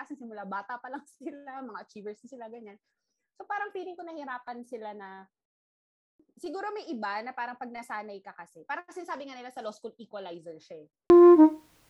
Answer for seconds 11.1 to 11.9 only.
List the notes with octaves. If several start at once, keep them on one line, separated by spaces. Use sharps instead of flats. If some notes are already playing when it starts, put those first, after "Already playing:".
Already playing: F4
D#4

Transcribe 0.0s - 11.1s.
Simula, bata pa lang sila, mga achievers na sila, ganyan. So, parang feeling ko nahirapan sila na siguro may iba na parang pag nasanay ka kasi. Parang kasi sabi nga nila sa law school, equalizer siya eh.